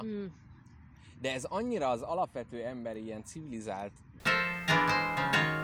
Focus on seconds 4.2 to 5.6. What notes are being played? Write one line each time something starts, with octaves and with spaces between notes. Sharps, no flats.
F3 A4 A#4 C5 E5
E3 B3 D4 F4 G#4 A#4
G#3 C5
C#3 F3
D#3 F4 F#4 C#5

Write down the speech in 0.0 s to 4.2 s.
mm, De ez annyira az alapvető emberi ilyen civilizált